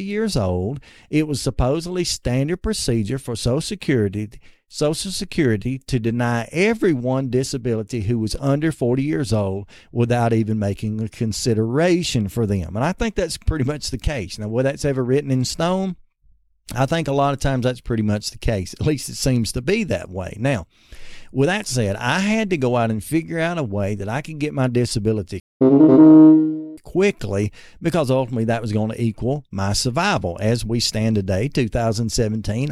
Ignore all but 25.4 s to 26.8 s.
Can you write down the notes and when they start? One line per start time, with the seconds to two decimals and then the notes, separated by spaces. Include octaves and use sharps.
25.61 C3
25.70 C#3
25.79 D#3
25.88 C3
25.97 D#3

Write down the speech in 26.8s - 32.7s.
quickly because ultimately that was going to equal my survival. As we stand today, 2017,